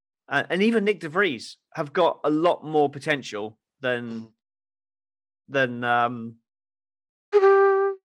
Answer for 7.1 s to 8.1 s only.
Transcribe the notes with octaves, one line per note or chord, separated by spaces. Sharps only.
G#4
G4